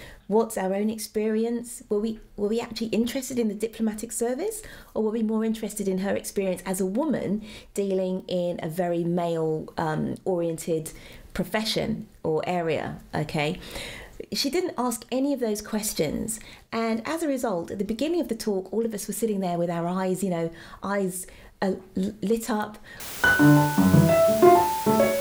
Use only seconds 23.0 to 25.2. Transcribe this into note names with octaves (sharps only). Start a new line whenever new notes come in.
F#6
D3
A5
F#2
E3
E5
A3
F4
A5
A3
C#5